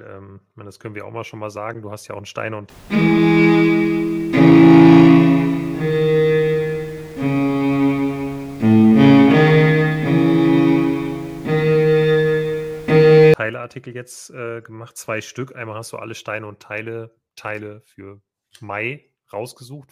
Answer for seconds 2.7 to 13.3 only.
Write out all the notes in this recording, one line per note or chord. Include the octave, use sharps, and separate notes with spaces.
E3 G#3
C#3 E3
D#3
C#3
A2
C#3
D#3
C#3 E3
D#3
D#3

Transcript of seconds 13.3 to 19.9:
Teile-Artikel jetzt äh, gemacht, zwei Stück. Einmal hast du alle Steine und Teile, Teile für Mai rausgesucht